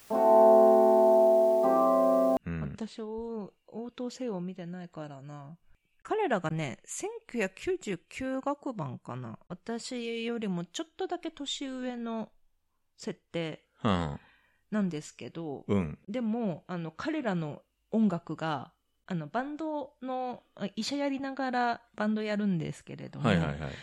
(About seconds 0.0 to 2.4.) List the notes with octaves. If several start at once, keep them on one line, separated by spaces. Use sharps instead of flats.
A3 C4 F#4
F#3 C4 G4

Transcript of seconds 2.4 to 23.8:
うん。私、応応答せよ見てないからな。彼らがね、1999学番かな。私よりもちょっとだけ年上の設定うん。なんですけど、うん。でも、あの、彼らの音楽が、あの、バンドの、あ医者やりながらバンドやるんですけれども、はいはいはい。